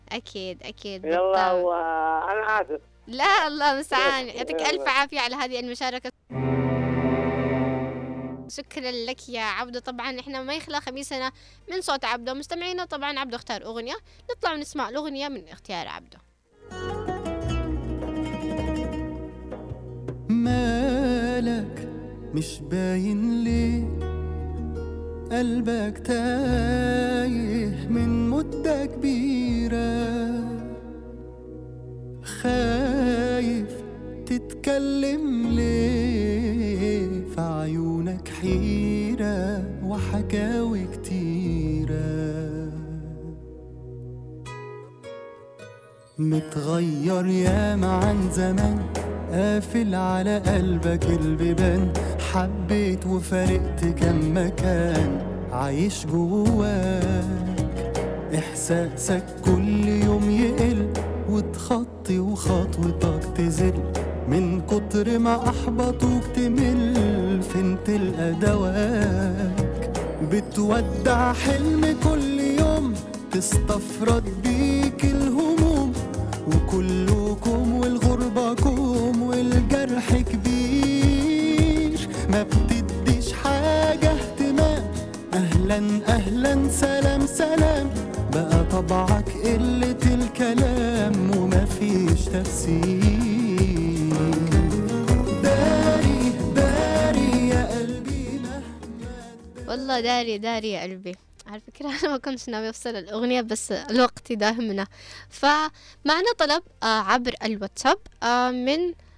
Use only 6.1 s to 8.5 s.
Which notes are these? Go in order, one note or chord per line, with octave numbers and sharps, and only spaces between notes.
E2 C3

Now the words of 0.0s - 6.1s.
أكيد أكيد يلا بالطبع. وأنا آسف. لا الله مستعان يعطيك يلا. ألف عافية على هذه المشاركة.